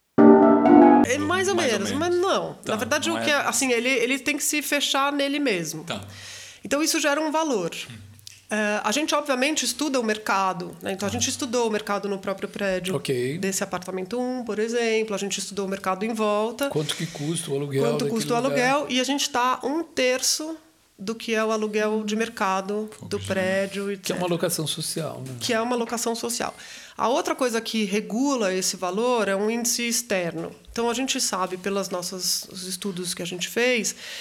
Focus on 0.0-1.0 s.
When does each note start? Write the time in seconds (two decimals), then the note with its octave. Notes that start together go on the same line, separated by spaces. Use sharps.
0.18 A#3 D4 G4 D#5
0.42 E5
0.65 B3 D4 F4 F#5
0.82 G#5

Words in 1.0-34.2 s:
É do- mais ou, menos, mas não. Tá, Na verdade, não o que é, assim, ele, ele tem que se fechar nele mesmo. Tá. Então isso gera um valor. É, a gente, obviamente, estuda o mercado. né? Então, a gente estudou o mercado no próprio prédio Ok. desse apartamento 1, por exemplo. A gente estudou o mercado em volta. Quanto que custa o aluguel? Quanto custa o lugar? aluguel. E a gente está um terço do que é o aluguel de mercado do prédio. Que é etc uma locação social, né? que é uma locação social. A outra coisa que regula esse valor é um índice externo. Então a gente sabe pelas nossas os estudos que a gente fez